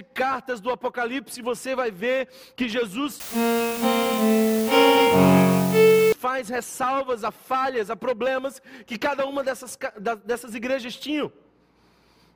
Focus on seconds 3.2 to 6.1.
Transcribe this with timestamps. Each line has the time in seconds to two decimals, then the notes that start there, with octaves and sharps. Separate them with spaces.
3.33 A#3
3.79 A#3 C4
4.16 A3
4.68 C4 C#4 A#4
5.10 F#2 C#3
5.71 A4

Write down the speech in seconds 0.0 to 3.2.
cartas do Apocalipse e você vai ver que Jesus